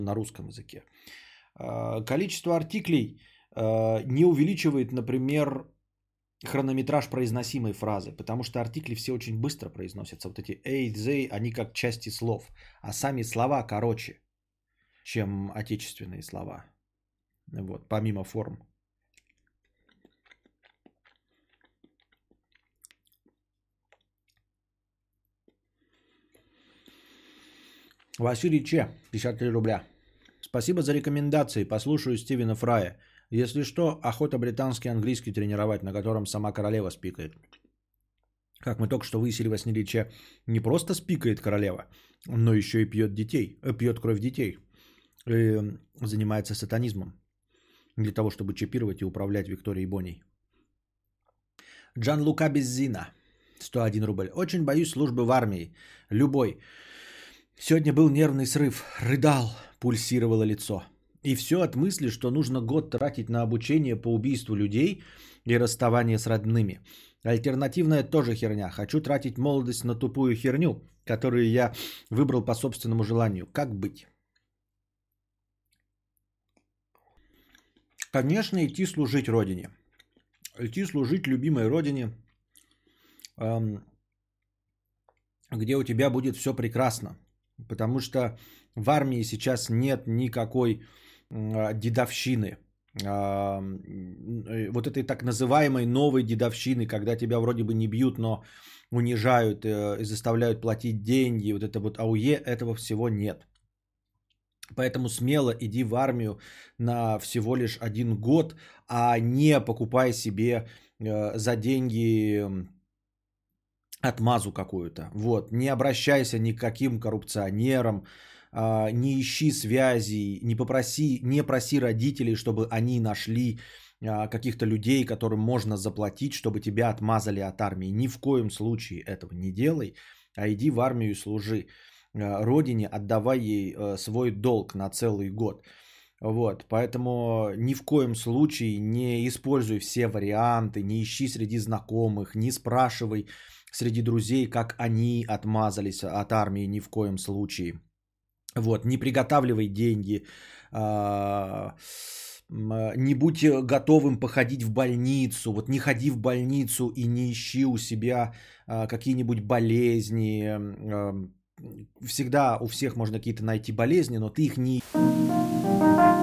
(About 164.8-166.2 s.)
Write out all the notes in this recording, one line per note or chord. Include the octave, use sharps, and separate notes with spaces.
C3 F3 A#3 D#4
F4
G3 G4
D#4
F4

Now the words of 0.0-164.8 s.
на русском языке. Э, количество артиклей э, не увеличивает, например, хронометраж произносимой фразы, потому что артикли все очень быстро произносятся. Вот эти эй, they, они как части слов, а сами слова короче, чем отечественные слова. Вот, помимо форм. Василий Че, 53 рубля. Спасибо за рекомендации. Послушаю Стивена Фрая. Если что, охота британский английский тренировать, на котором сама королева спикает. Как мы только что выяснили во Сниличе, не просто спикает королева, но еще и пьет детей, э, пьет кровь детей. И занимается сатанизмом. Для того, чтобы чипировать и управлять Викторией Боней. Джан Лука Беззина. 101 рубль. Очень боюсь службы в армии. Любой. Сегодня был нервный срыв. Рыдал. Пульсировало лицо. И все от мысли, что нужно год тратить на обучение по убийству людей и расставание с родными. Альтернативная тоже херня. Хочу тратить молодость на тупую херню, которую я выбрал по собственному желанию. Как быть? Конечно, идти служить родине. Идти служить любимой родине, эм, где у тебя будет все прекрасно. Потому что в армии сейчас нет никакой а, дедовщины. А, вот этой так называемой новой дедовщины, когда тебя вроде бы не бьют, но унижают э, и заставляют платить деньги, вот это вот АУЕ, этого всего нет. Поэтому смело иди в армию на всего лишь один год, а не покупай себе э, за деньги отмазу какую-то. Вот, не обращайся ни к каким коррупционерам, а, не ищи связей, не попроси, не проси родителей, чтобы они нашли а, каких-то людей, которым можно заплатить, чтобы тебя отмазали от армии. Ни в коем случае этого не делай, а иди в армию и служи а, родине, отдавай ей свой долг на целый год. Вот, поэтому ни в коем случае не используй все варианты, не ищи среди знакомых, не спрашивай среди друзей, как они отмазались от армии ни в коем случае. Вот, не приготавливай деньги, а, не будь готовым походить в больницу, вот не ходи в больницу и не ищи у себя а, какие-нибудь болезни. Всегда у всех можно какие-то найти болезни, но ты их не